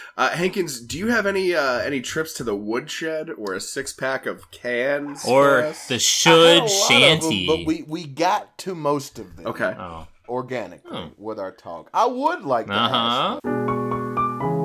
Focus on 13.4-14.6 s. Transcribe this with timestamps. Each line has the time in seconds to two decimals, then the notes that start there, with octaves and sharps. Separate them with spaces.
13.44 B2 G#3 D4
13.68 C#6
13.91 C#6
14.17 D6
14.40 C#3 E3 G#3 B5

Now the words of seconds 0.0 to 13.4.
Uh, Hankins, do you have any uh, any trips to the woodshed or a six pack of cans? for or us? the I should shanty. them, but we, we got to most of them. okay. oh. Organically Oh. with our talk. I would like to Uh-huh.